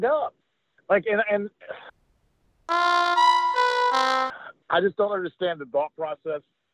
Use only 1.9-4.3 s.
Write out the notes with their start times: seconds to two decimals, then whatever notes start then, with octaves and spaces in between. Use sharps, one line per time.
2.70 F4
3.16 B5
3.55 B4
3.92 C4